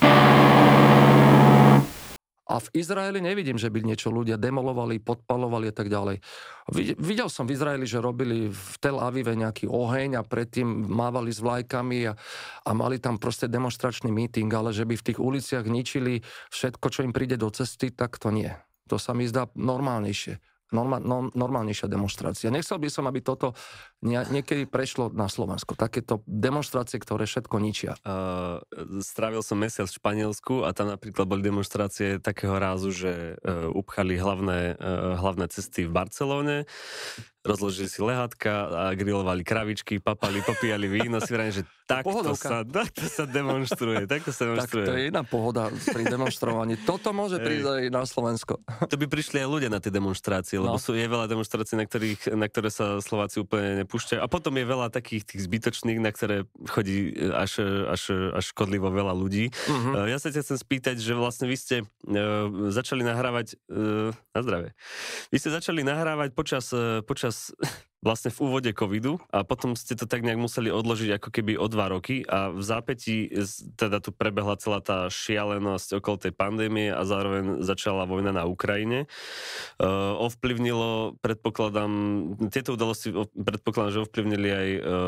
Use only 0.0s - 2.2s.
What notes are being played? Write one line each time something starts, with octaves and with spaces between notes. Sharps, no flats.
C#2 D4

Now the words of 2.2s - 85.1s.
a v Izraeli nevidím, že by niečo ľudia demolovali, podpalovali a tak ďalej. Videl som v Izraeli, že robili v Tel Avive nejaký oheň a predtým mávali s vlajkami a, a mali tam proste demonstračný meeting, ale že by v tých uliciach ničili všetko, čo im príde do cesty, tak to nie. To sa mi zdá normálnejšie normál, no, normálnejšia demonstrácia. Nechcel by som, aby toto niekedy prešlo na Slovensku. Takéto demonstrácie, ktoré všetko ničia. Uh, strávil som mesiac v Španielsku a tam napríklad boli demonstrácie takého rázu, že uh, upchali hlavné, uh, hlavné cesty v Barcelóne rozložili si lehátka a grilovali kravičky, papali, popíjali víno, si vrajím, že takto sa, takto sa demonstruje, takto sa demonstruje. Tak to je iná pohoda pri demonstrovaní. Toto môže prísť aj na Slovensko. To by prišli aj ľudia na tie demonstrácie, lebo no. sú, je veľa demonstrácií, na, ktorých, na ktoré sa Slováci úplne nepúšťajú. A potom je veľa takých tých zbytočných, na ktoré chodí až, až, až škodlivo veľa ľudí. Uh-huh. Ja sa ťa chcem spýtať, že vlastne vy ste uh, začali nahrávať uh, na zdravie. Vy ste začali nahrávať počas, uh, počas vlastne v úvode covidu a potom ste to tak nejak museli odložiť ako keby o dva roky a v zápätí teda tu prebehla celá tá šialenosť okolo tej pandémie a zároveň začala vojna na Ukrajine. Uh, ovplyvnilo, predpokladám, tieto udalosti predpokladám, že ovplyvnili aj uh,